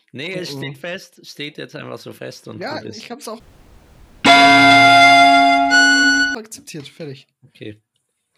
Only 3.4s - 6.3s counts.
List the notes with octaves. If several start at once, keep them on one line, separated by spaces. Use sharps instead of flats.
C#4 F5 B5
F#6